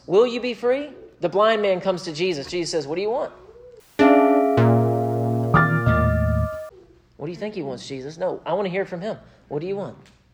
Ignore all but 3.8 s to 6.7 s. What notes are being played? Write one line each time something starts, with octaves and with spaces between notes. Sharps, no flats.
C#4 D4 G#4 E5 F5
A#2
D#3 E3 C4 D6 F6 A6
D#2 A2 G#3 D#5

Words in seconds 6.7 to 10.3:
What do you think he wants, Jesus? No, I want to hear from him. What do you want?